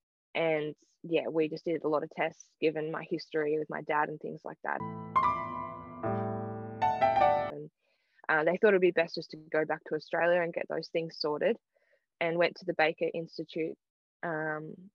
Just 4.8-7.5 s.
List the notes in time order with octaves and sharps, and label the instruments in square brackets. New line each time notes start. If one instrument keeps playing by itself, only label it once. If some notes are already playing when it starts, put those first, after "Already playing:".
Already playing: [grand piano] A2 E3 A3 B5
C6
B5 D6
A2 G3
F#5 A5
E5 G5
G5
D5 F#5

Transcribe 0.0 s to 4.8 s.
and yeah, we just did a lot of tests given my history with my dad and things like that.